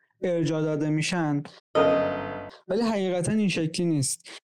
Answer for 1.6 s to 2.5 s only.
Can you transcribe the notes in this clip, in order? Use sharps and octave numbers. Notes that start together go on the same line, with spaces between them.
G1 F#2 A4 A#4 D#5 F5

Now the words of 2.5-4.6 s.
ولی حقیقتا این شکلی نیست.